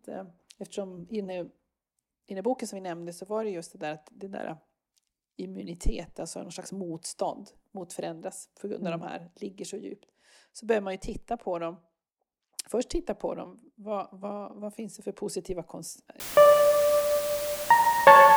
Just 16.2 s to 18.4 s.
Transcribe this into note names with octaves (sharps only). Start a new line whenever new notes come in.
D5
A#5
C#5 A5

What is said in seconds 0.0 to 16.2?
Att, eh, eftersom i den, här, i den här boken som vi nämnde så var det just det där att det där immunitet, alltså någon slags motstånd mot förändras på grund av Mm. de här, ligger så djupt. Så börjar man ju titta på dem. Först titta på dem, vad, vad, vad finns det för positiva kons